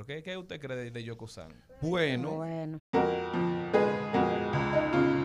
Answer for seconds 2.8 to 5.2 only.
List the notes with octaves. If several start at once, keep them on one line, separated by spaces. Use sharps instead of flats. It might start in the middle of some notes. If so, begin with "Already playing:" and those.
F2 F#4 A#4
F3
G#3 G#4 B4
F2 F#4 A#4
C#2
D#4
C#3 F4